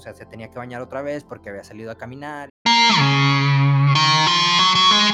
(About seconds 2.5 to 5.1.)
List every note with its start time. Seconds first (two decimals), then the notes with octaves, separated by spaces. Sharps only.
2.66 A#3
2.98 C#3
3.95 D#3
4.27 F3
4.59 F#3
4.75 F#3
4.91 G#3